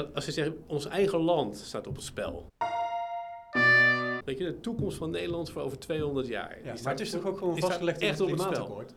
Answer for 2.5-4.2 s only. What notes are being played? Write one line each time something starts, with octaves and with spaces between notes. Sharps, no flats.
F5 A#5
B2 D5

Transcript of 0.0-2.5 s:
als ze zeggen, ons eigen land staat op het spel.